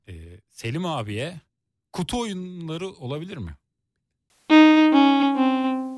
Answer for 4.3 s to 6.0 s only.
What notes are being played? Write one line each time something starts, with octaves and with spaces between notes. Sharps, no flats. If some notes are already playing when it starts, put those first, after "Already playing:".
D#4
C#4
C4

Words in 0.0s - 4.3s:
Ee, Selim abiye kutu oyunları olabilir mi?